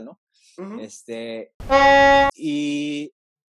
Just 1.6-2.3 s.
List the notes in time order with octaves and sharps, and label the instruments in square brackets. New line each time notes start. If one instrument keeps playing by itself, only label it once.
[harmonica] C#4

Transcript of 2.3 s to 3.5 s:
y